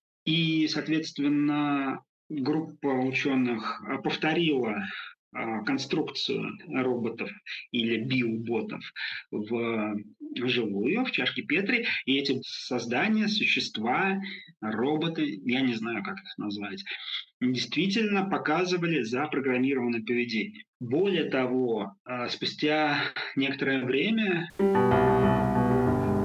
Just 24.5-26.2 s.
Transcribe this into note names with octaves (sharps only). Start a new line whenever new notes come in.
G3
B2
C2
B2
C2
C2
B2
G3
G1
G#3